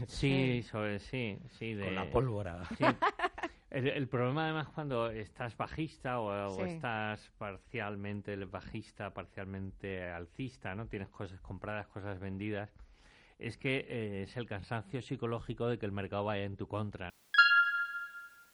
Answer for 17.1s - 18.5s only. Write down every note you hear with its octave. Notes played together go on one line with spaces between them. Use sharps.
F6 G#6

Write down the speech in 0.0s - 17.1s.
Sí, sobre, sí, sí. De, con la pólvora. El, problema además cuando estás bajista o, estás parcialmente bajista, parcialmente alcista, ¿no? Tienes cosas compradas, cosas vendidas es que eh, es el cansancio psicológico de que el mercado vaya en tu contra,